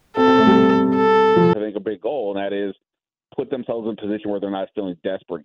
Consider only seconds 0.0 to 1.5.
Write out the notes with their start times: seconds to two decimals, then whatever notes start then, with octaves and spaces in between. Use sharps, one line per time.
0.17 C4 A4
0.27 C4
0.38 A3
0.47 G3
0.96 A4
1.36 F3